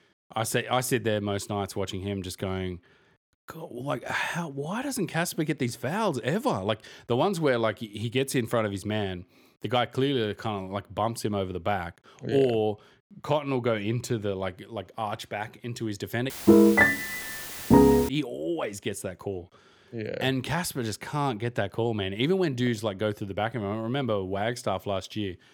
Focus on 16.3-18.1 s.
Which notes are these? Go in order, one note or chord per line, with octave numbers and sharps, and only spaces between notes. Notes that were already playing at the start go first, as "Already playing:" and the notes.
G#3 E4 A#4
A6 B6
C#2 B3 G#4 A#5